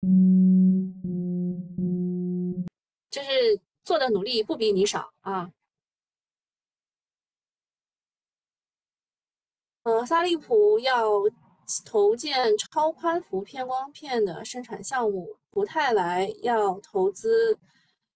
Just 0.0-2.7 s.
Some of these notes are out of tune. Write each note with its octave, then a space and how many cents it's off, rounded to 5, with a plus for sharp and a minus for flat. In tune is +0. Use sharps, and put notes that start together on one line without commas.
F#3 +10
F3 +35
F3 +45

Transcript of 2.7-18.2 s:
就是做的努力不比你少啊。呃，萨利普要投建超宽幅偏光片的生产项目，福泰来要投资，